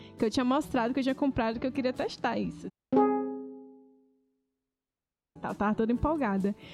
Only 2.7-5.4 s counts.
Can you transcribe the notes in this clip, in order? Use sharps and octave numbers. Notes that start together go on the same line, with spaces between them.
C4 G#4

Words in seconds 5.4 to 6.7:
tal. Tava toda empolgada.